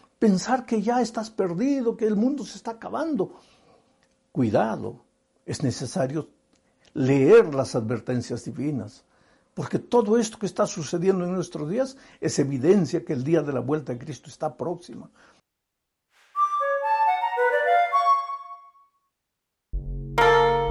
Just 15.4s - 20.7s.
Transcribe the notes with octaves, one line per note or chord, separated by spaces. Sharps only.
D6
C#5
A5
F#5
A#5
B4
D5
F5
C#6
F#1
A#3 A4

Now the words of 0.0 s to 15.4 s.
pensar que ya estás perdido, que el mundo se está acabando? Cuidado, es necesario leer las advertencias divinas, porque todo esto que está sucediendo en nuestros días es evidencia que el día de la vuelta de Cristo está próxima.